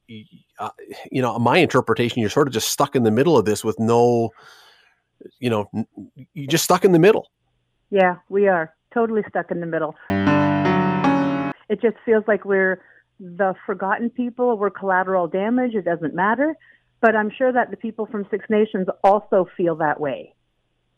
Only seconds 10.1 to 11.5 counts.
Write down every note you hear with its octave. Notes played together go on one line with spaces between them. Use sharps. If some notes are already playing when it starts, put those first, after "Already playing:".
Already playing: G2
D3
F#3
C#4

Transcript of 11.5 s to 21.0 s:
It just feels like we're the forgotten people. We're collateral damage. It doesn't matter. But I'm sure that the people from Six Nations also feel that way.